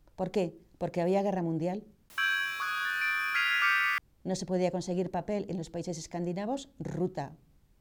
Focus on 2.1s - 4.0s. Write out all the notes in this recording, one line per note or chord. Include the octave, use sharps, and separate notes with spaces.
C#6 E6 G6 G#6 D7 F#7
C#6 D#6 F#6 G#6
A6
D7
F6 G#6 B6 C7 D#7 F7
D6 F6 G6 B6 C#7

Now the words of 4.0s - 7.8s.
No se podía conseguir papel en los países escandinavos, ruta